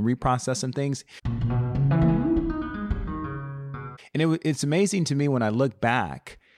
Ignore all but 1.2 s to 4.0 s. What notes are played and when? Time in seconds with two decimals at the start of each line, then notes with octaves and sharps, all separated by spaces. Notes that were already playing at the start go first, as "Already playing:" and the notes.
1.25 A#2
1.41 A#2
1.50 B2
1.75 C#3
1.91 E3
2.02 A#3
2.08 G#3
2.25 E4
2.36 E4
2.49 D#4
2.61 B3
2.74 G#3
2.90 G3
3.07 D#3
3.24 C#3
3.74 B2